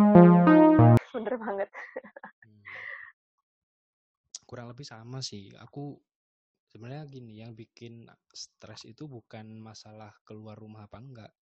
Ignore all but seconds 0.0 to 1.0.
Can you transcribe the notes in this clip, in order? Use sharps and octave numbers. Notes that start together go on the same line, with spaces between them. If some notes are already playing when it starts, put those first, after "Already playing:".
Already playing: G#3
F3
D#4
A#2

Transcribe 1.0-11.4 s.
bener banget. Hmm. kurang lebih sama sih. Aku sebenarnya gini yang bikin stres itu bukan masalah keluar rumah apa enggak.